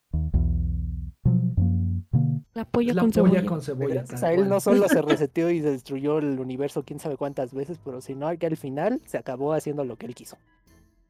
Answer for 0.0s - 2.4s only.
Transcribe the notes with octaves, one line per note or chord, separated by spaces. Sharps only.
D#2
B1 E2 B2
B2 F3 F#3
F#2 F3 A#3
B2 D3 A#3